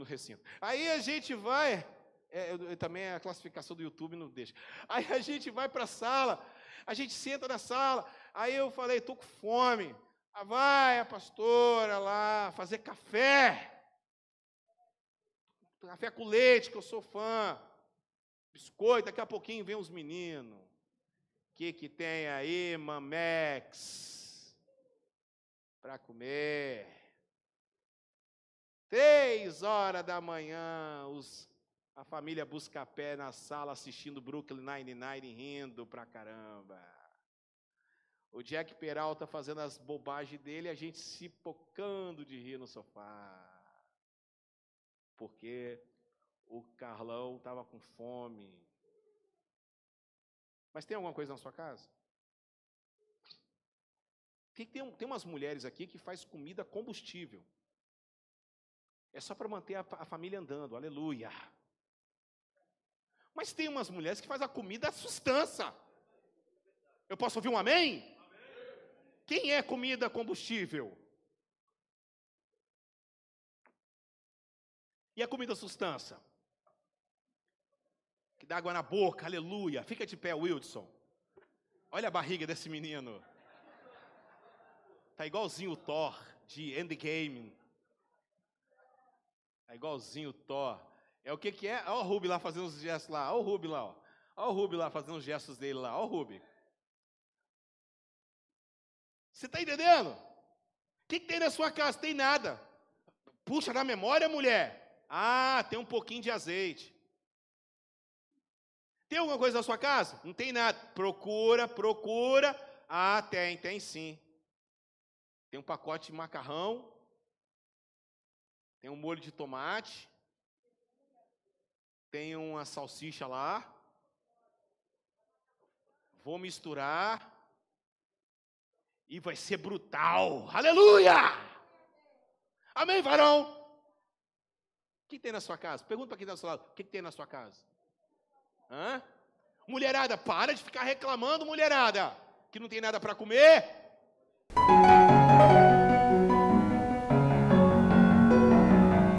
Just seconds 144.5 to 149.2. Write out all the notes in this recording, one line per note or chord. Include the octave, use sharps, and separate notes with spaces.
B5
F#3 G#5
F#5
F#3 G#5
C#3 G#5
C#3 G#5
D#5
F#3 F#5
B3
B3
F#3
B3 B5
G#2
B3
B3
C#3
C#2
F#2 C#5
F#1
F#1
F#1
B2 B4
B1
F#2
G#1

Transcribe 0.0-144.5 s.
recinto. Aí a gente vai, é, eu, também a classificação do YouTube não deixa. Aí a gente vai para a sala, a gente senta na sala. Aí eu falei, estou com fome. Ah, vai a pastora lá fazer café. Café com leite, que eu sou fã. Biscoito, daqui a pouquinho vem os meninos. O que, que tem aí, Mamex? Para comer. Três horas da manhã, os, a família busca pé na sala assistindo Brooklyn Nine-Nine rindo pra caramba. O Jack Peralta fazendo as bobagens dele, a gente se pocando de rir no sofá. Porque o Carlão estava com fome. Mas tem alguma coisa na sua casa? Tem, tem, tem umas mulheres aqui que faz comida combustível. É só para manter a, a, família andando, aleluia. Mas tem umas mulheres que fazem a comida sustância. Eu posso ouvir um amém? amém? Quem é comida combustível? E a comida sustância? Que dá água na boca, aleluia. Fica de pé, Wilson. Olha a barriga desse menino. Tá igualzinho o Thor de Endgame. É igualzinho o Thor. É o que que é? Olha o Ruby lá fazendo os gestos lá. Olha o Ruby lá, ó. Olha o Ruby lá fazendo os gestos dele lá. Olha o Ruby. Você está entendendo? O que, que tem na sua casa? Tem nada. Puxa na memória, mulher. Ah, tem um pouquinho de azeite. Tem alguma coisa na sua casa? Não tem nada. Procura, procura. Ah, tem, tem sim. Tem um pacote de macarrão, tem um molho de tomate. Tem uma salsicha lá. Vou misturar. E vai ser brutal. Aleluia! Amém, varão? Que tem na sua casa? Pergunta para quem está do seu lado. O que tem na sua casa? Hã? Mulherada, para de ficar reclamando, mulherada. Que não tem nada para comer.